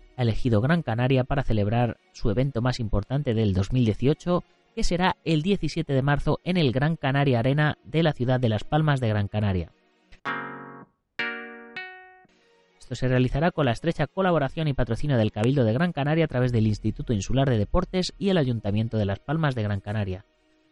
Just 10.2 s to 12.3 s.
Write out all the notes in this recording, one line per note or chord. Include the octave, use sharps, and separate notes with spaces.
C#3 F#3 A#3 C4
A#3 D4 F#4 A#4
F#4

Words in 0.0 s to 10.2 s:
ha elegido Gran Canaria para celebrar su evento más importante del 2018, que será el 17 de marzo en el Gran Canaria Arena de la ciudad de Las Palmas de Gran Canaria.